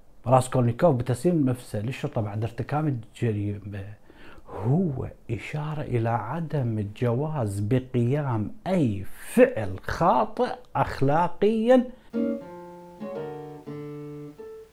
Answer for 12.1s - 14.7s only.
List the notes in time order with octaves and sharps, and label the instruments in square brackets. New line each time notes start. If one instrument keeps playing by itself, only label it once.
[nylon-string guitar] A#3 C#4 D#4
F3
G#3 F#4 C#5
D3 F#4 A#4 D#5 A5
D3
A4